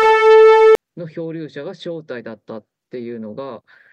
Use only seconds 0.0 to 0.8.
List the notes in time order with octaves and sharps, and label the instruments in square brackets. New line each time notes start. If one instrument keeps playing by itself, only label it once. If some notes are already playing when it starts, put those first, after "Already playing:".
Already playing: [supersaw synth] A4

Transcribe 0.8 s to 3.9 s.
の漂流者が正体だったっていうのが、